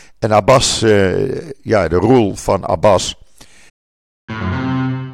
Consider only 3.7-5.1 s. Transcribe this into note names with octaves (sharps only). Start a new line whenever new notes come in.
A2
F#2
C3